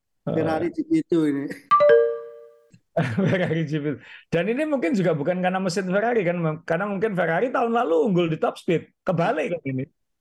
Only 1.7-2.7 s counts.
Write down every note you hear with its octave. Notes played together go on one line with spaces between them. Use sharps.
D6
D5
A#4